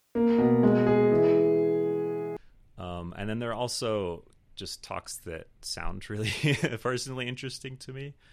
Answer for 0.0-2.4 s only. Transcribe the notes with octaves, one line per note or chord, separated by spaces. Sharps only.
A#3
B2
G#3
G#4
E3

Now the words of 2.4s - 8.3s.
Um, and then there are also just talks that sound really personally interesting to me.